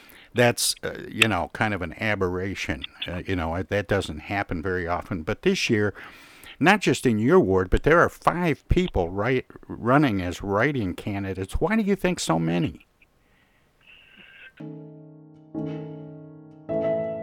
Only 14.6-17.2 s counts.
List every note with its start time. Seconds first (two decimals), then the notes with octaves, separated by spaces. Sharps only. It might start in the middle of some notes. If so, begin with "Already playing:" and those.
Already playing: D#3 A3 C#4
15.54 D#3 A3 C#4
16.69 A2 E3 A3 C#4 E5
16.84 E5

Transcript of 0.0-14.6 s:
that's uh, you know kind of an aberration. Uh, you know that doesn't happen very often. But this year, not just in your ward, but there are five people right running as writing candidates. Why do you think so many?